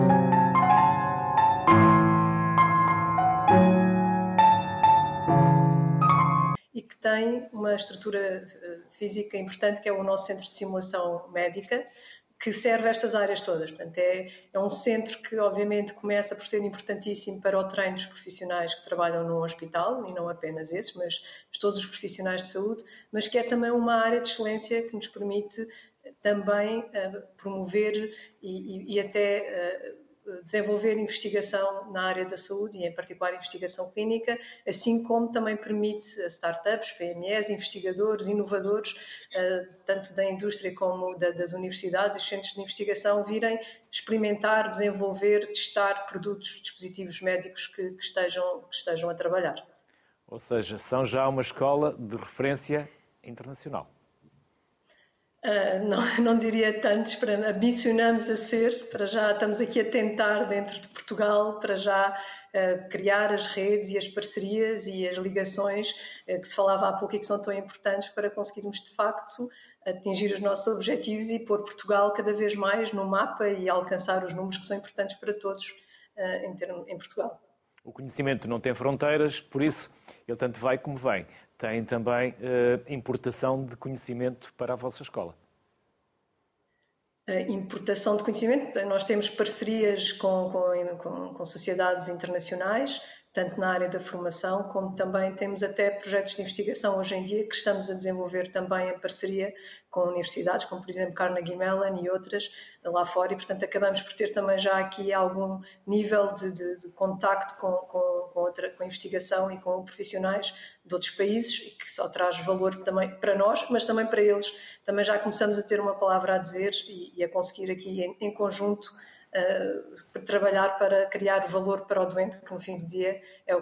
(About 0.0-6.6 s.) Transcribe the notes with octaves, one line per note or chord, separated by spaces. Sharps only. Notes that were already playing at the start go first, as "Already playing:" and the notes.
Already playing: C3 F#3
G#5
A5
C6
F#5
G#5
A5
A5
A2 E3 C6
C6
C6
F#5
A2 F#3 G#5
A5
A5
C#3 E3
D#6
C#6
C6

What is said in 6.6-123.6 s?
e que tem uma estrutura uh, física importante que é o nosso centro de simulação médica, que serve estas áreas todas. Portanto, é, é um centro que, obviamente, começa por ser importantíssimo para o treino dos profissionais que trabalham no hospital, e não apenas esses, mas todos os profissionais de saúde, mas que é também uma área de excelência que nos permite também uh, promover e, e, e até uh, desenvolver investigação na área da saúde e, em particular, investigação clínica, assim como também permite a startups, PMEs, investigadores, inovadores, eh, tanto da indústria como das universidades e centros de investigação, virem experimentar, desenvolver, testar produtos, dispositivos médicos que, que estejam, que estejam a trabalhar. Ou seja, são já uma escola de referência internacional. Uh, não, não diria tantos, para, ambicionamos a ser, para já estamos aqui a tentar dentro de Portugal, para já uh, criar as redes e as parcerias e as ligações uh, que se falava há pouco e que são tão importantes para conseguirmos de facto atingir os nossos objetivos e pôr Portugal cada vez mais no mapa e alcançar os números que são importantes para todos em, termo, em Portugal. O conhecimento não tem fronteiras, por isso ele tanto vai como vem tem também uh, importação de conhecimento para a vossa escola. A importação de conhecimento, nós temos parcerias com, com, com, sociedades internacionais, tanto na área da formação, como também temos até projetos de investigação hoje em dia que estamos a desenvolver também em parceria com universidades, como por exemplo Carnegie Mellon e outras lá fora, e portanto acabamos por ter também já aqui algum nível de, de, de contacto com, com, com, outra, com a investigação e com profissionais de outros países, que só traz valor também para nós, mas também para eles. Também já começamos a ter uma palavra a dizer e, e a conseguir aqui em, em conjunto uh, trabalhar para criar valor para o doente, que no fim do dia é o